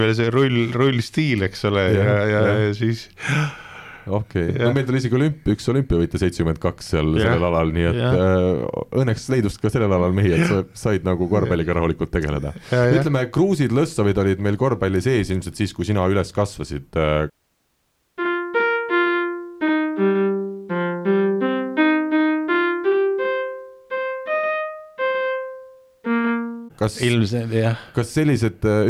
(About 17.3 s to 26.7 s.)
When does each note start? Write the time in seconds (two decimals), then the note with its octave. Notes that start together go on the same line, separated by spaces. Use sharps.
18.18 F4
18.54 A#4
18.90 F4
19.61 D#4
19.97 G3
20.70 F3
21.06 G3
21.41 C4
21.77 D#4
22.12 D#4
22.49 F4
22.85 G4
23.19 C5
23.91 C5
24.27 D#5
24.99 C5
26.06 A#3